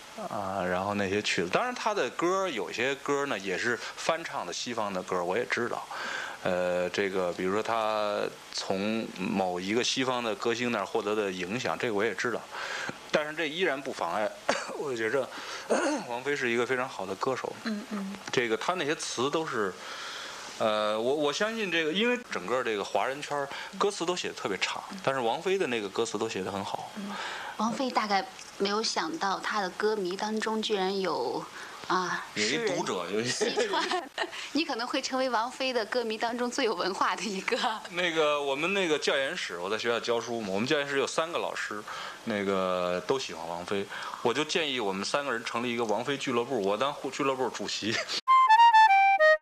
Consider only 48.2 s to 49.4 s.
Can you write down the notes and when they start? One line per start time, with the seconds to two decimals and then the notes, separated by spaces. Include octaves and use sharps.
48.28 C6
48.48 A5
48.57 A#5
48.73 A5
48.88 G5
49.19 D#5